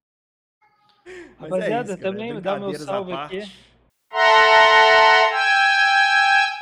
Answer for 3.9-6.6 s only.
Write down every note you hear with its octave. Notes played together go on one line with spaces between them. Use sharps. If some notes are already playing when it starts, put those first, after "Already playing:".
A4 E5 F#5 A#5 C6
G5 G#5 E6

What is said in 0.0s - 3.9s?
Mas Rapaziada, isso, cara, também me dá meu salve aqui.